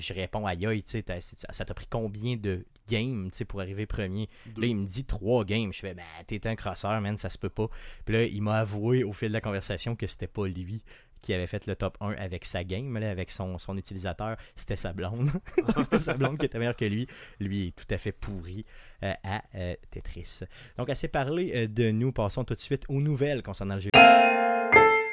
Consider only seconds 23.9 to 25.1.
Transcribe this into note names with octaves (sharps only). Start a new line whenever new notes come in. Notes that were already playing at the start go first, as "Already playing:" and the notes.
A3 A#3 C4 F5 D#7 F7
A4 C7